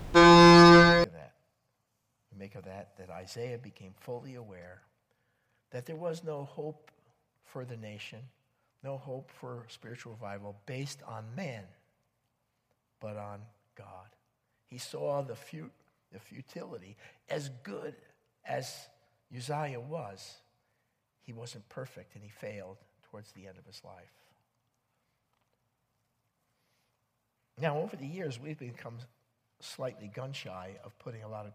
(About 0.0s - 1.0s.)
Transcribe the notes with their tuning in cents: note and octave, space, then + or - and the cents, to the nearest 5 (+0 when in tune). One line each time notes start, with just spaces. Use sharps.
F3 -30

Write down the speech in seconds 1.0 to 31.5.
of that? We make of that that Isaiah became fully aware that there was no hope for the nation, no hope for spiritual revival based on man, but on God. He saw the, fut- the futility. As good as Uzziah was, he wasn't perfect and he failed towards the end of his life. Now, over the years, we've become slightly gun shy of putting a lot of